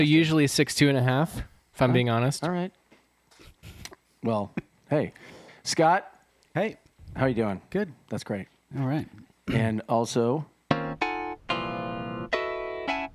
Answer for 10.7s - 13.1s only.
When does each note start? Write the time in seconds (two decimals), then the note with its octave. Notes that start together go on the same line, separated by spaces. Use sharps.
10.71 D#3 A#3 C4 C#4 F4
11.01 D#4 F4 A4 F#5 G#5
11.50 C2 A#2 E3 F3 F4
12.33 E4 F#4 A4 B4 D#5 E5
12.88 C#4 E4 E5 F#5 G#5 A5